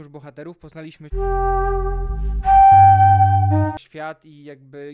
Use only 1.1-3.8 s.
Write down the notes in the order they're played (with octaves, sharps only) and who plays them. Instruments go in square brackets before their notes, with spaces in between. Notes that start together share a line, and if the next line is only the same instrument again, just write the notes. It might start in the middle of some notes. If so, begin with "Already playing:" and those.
[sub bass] F1 [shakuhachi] G4
[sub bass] G#1
[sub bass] G1 [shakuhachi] G5
[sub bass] G2
[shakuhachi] D#4